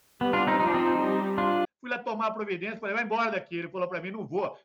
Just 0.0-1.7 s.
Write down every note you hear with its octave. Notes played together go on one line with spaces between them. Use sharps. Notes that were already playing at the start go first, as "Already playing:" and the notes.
G3 B3
D4 F4
C4 D#4
F3 D#4
D4
C4 D#4
G3
D4 F4